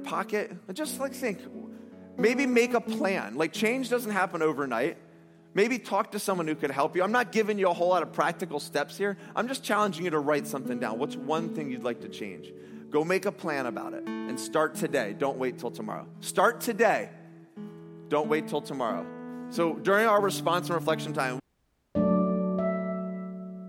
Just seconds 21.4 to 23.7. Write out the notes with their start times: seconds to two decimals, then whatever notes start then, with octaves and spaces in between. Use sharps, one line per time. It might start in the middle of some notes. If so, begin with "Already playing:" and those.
21.95 F#3 A3 D4 D5
22.58 E5